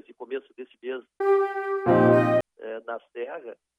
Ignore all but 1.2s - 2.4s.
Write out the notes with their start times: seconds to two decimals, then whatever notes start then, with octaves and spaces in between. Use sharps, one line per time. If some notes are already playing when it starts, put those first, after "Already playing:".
Already playing: G4
1.86 A#2 F3 C4 D#4 G4
2.11 D#5